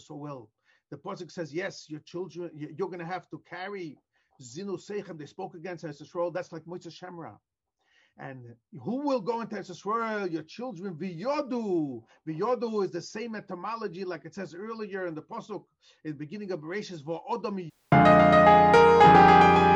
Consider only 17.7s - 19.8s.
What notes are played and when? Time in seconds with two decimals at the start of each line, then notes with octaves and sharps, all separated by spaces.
17.92 F2 D3 G#3 F5
18.05 D#5
18.19 F5
18.32 D#5
18.46 G#4
18.74 A#4
19.00 F2 D3 G3 G#4
19.15 G4
19.28 G#4
19.41 G5
19.56 G#5